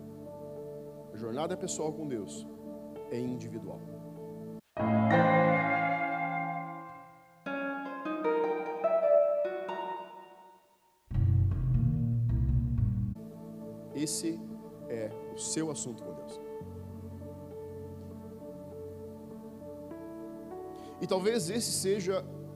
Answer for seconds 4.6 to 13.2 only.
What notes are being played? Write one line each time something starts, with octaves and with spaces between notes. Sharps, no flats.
A2 C#4 D#5 F5
E3 C5 G5 F#6 A6 A#6
C#4
C5
D#4
A#4
G5
G5
E5
D5
F#4
A#5
F#1 B2
C3 D#3
A#2
C2
A#2
G2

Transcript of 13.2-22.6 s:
Esse é o seu assunto com Deus. E talvez esse seja,